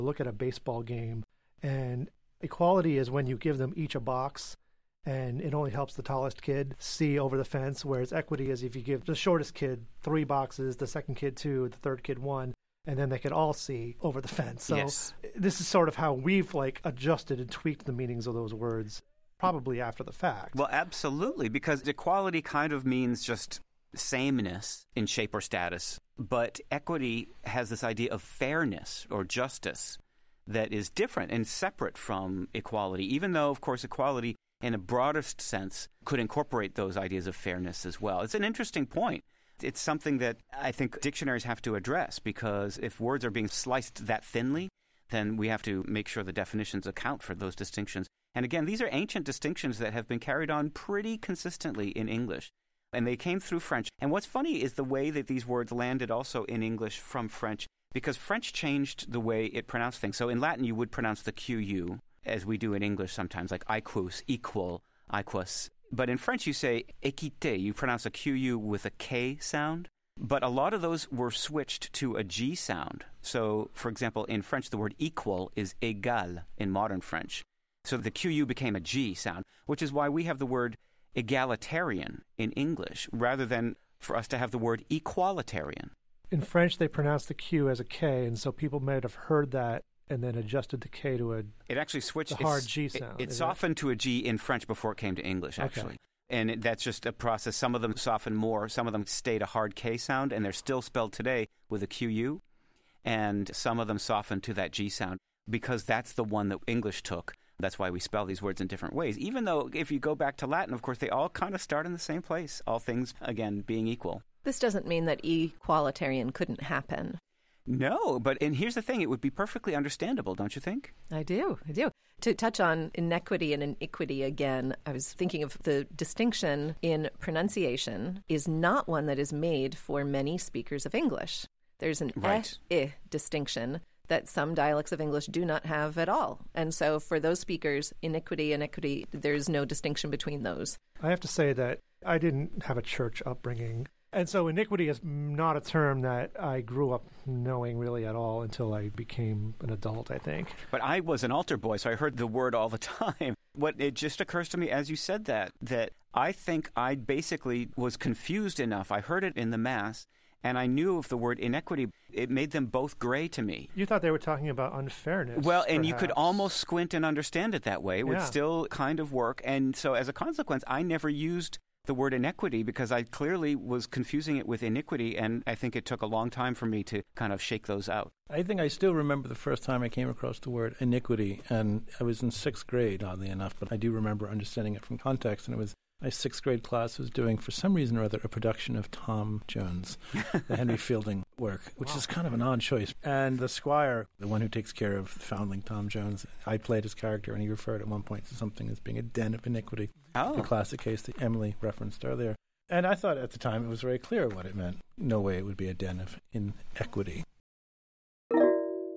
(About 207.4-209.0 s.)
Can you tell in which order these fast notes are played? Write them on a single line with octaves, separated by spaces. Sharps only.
A#4 E4 E5 D5 F#4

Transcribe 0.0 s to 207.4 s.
look at a baseball game. And equality is when you give them each a box and it only helps the tallest kid see over the fence, whereas equity is if you give the shortest kid three boxes, the second kid two, the third kid one, and then they could all see over the fence. So Yes. this is sort of how we've like adjusted and tweaked the meanings of those words, probably after the fact. Well, absolutely, because equality kind of means just sameness in shape or status. But equity has this idea of fairness or justice that is different and separate from equality, even though, of course, equality in a broadest sense could incorporate those ideas of fairness as well. It's an interesting point. It's something that I think dictionaries have to address because if words are being sliced that thinly, then we have to make sure the definitions account for those distinctions. And again, these are ancient distinctions that have been carried on pretty consistently in English. And they came through French. And what's funny is the way that these words landed also in English from French, because French changed the way it pronounced things. So in Latin, you would pronounce the QU, as we do in English sometimes, like equus, equal, equus. But in French, you say équité. You pronounce a QU with a K sound. But a lot of those were switched to a G sound. So, for example, in French, the word equal is égal in modern French. So the QU became a G sound, which is why we have the word egalitarian in English rather than for us to have the word equalitarian. In French, they pronounce the Q as a K, and so people might have heard that and then adjusted the K to a. It actually switched. The hard G sound, It, it? softened to a G in French before it came to English, Okay. actually. And it, that's just a process. Some of them soften more. Some of them stayed a hard K sound, and they're still spelled today with a QU. And some of them soften to that G sound because that's the one that English took. That's why we spell these words in different ways. Even though, if you go back to Latin, of course, they all kind of start in the same place. All things, again, being equal. This doesn't mean that equalitarian couldn't happen. No, but and here's the thing: it would be perfectly understandable, don't you think? I do. I do. To touch on inequity and iniquity again, I was thinking of the distinction in pronunciation is not one that is made for many speakers of English. There's an Right. eh, eh distinction that some dialects of English do not have at all. And so for those speakers, iniquity and equity, there's no distinction between those. I have to say that I didn't have a church upbringing. And so iniquity is not a term that I grew up knowing really at all until I became an adult, I think. But I was an altar boy, so I heard the word all the time. What it just occurs to me as you said that that I think I basically was confused enough. I heard it in the mass, and I knew of the word inequity. It made them both gray to me. You thought they were talking about unfairness. Well, and you could almost squint and understand it that way. It would Yeah. still kind of work. And so, as a consequence, I never used the word inequity because I clearly was confusing it with iniquity. And I think it took a long time for me to kind of shake those out. I think I still remember the first time I came across the word iniquity, and I was in sixth grade, oddly enough, but I do remember understanding it from context, and it was my sixth grade class was doing, for some reason or other, a production of Tom Jones, the Henry Fielding work, which is kind of an odd choice. And the squire, the one who takes care of foundling Tom Jones, I played his character, and he referred at one point to something as being a den of iniquity, Oh. the classic case that Emily referenced earlier. And I thought at the time it was very clear what it meant. No way it would be a den of inequity.